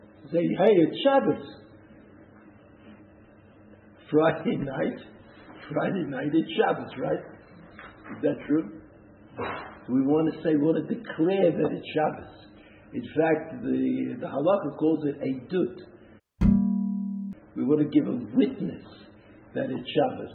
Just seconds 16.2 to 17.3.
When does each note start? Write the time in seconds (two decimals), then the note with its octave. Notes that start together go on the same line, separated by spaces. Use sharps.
16.41 G3 A#3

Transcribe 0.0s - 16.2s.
Say, hey, it's Shabbos. Friday night, Friday night, it's Shabbos, right? Is that true? We want to say, we want to declare that it's Shabbos. In fact, the, the halacha calls it a dut